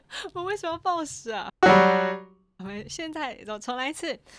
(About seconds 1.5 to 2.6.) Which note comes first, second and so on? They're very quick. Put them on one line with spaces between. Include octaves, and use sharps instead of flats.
F#4 F#3 G3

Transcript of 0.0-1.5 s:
我为什么要报时啊？